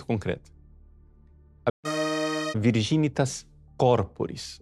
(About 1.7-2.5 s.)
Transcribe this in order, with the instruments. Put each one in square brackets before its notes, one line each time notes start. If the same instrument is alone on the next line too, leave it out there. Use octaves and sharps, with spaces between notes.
[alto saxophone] D#3 [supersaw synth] D#5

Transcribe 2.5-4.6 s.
virginitas corporis,